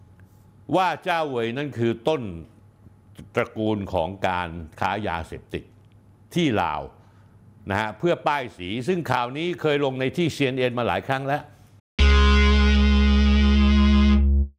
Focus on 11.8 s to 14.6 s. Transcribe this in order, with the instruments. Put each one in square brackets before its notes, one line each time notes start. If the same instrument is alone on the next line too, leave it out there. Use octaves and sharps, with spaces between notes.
[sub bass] C#2 [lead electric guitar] G#3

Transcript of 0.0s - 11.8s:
ว่าเจ้าเหวยนั้นคือต้นตระกูลของการค้ายาเสพติดที่ลาว นะฮะเพื่อป้ายสีซึ่งข่าวนี้เคยลงในที่ CNN มาหลายครั้งแล้ว